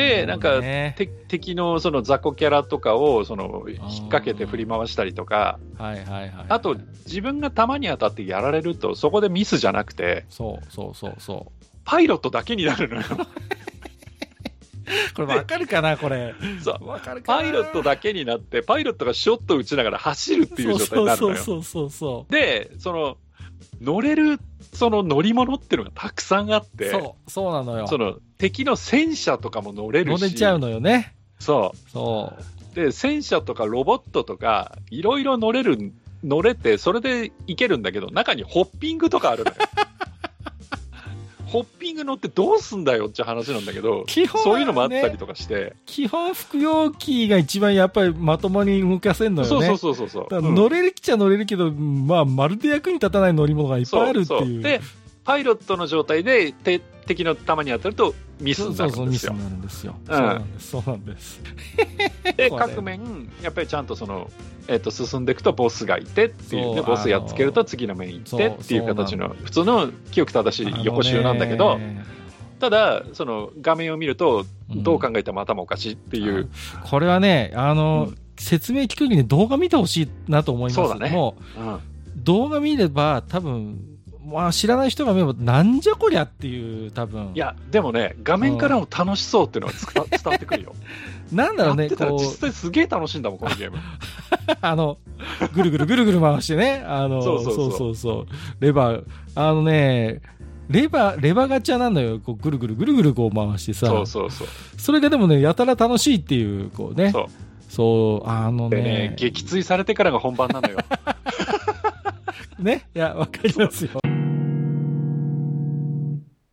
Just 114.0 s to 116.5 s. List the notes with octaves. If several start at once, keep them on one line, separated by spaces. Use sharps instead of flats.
B2 D3 E3 F#3 A#3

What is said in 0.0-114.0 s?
で、なんか、敵のその雑魚キャラとかを、その、引っ掛けて振り回したりとか、はいはいはい。あと、自分が弾に当たってやられると、そこでミスじゃなくて、そうそうそうそパイロットだけになるのよ。う。これわかるかなこれ？そう。わかるパイロットだけになって、パイロットがショット打ちながら走るっていう状態になるのよ。そうそうそうそうで、その、乗れる、その乗り物っていうのがたくさんあって、そう。そう、なのよ。その敵の戦車とかも乗れるし、乗れちゃうのよね。そ。そうで、戦車とかロボットとか、いろいろ乗れる、乗れて、それでいけるんだけど、中にホッピングとかあるのよ。ホッピング乗ってどうすんだよって話なんだけど、基本はねそういうのもあったりとかして、基本服用機が一番やっぱりまともに動かせんのよね。そうそうそうそう乗れるっちゃ乗れるけど、まあ、まるで役に立たない乗り物がいっぱいあるっていう。そそで、パイロットの状態でて敵の弾に当たるとミスになそうそうそう、るんですよミスに。なるんですよ。うんそうなんです。そうなんです。で、各面、やっぱりちゃんとその、えっ、と、進んでいくとボスがいてっていうね、ボスやっつけると次の面行ってっていう形の、普通の清く正しい横集なんだけど、ただ、その画面を見ると、どう考えても頭おかしいっていう。これはね、あの、うん説明聞くにね、動画見てほしいなと思います。そうだねもうんう、動画見れば、多分、まあ知らない人が見れば、なんじゃこりゃっていう、多分。いや、でもね、画面からも楽しそうっていうのが伝わってくるよ。なんだろうね、こう、実際すげえ楽しいんだもん、このゲーム。あの、ぐるぐるぐるぐる回してね、あの、そうそうそうレバー、あのね、レバー、レバーガチャなんだよ。こう、ぐるぐるぐるぐるこう回してさ。そうそうそう。それがでもね、やたら楽しいっていう、こうね。そうそう、あのでねね、。撃墜されてからが本番なのよ。ね。いや、わかりますよ。